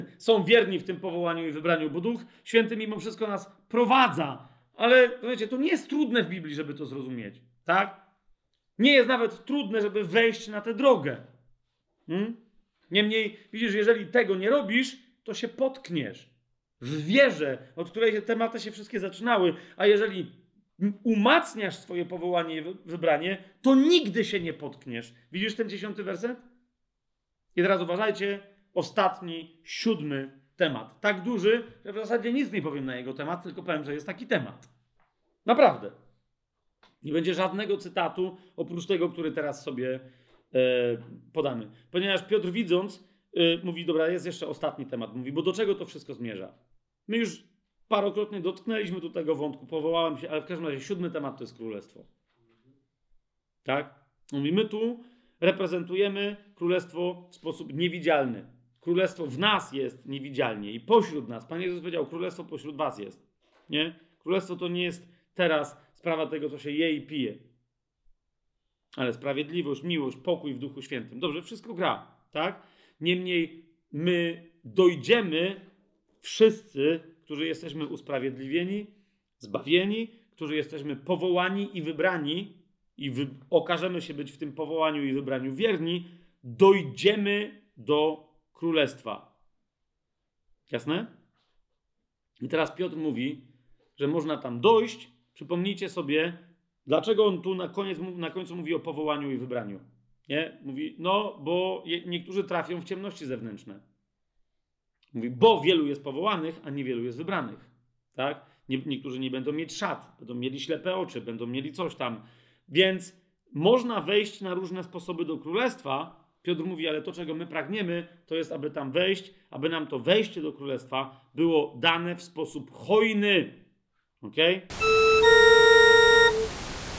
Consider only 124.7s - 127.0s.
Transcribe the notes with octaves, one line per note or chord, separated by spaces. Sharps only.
A4 E6
A#4 A#6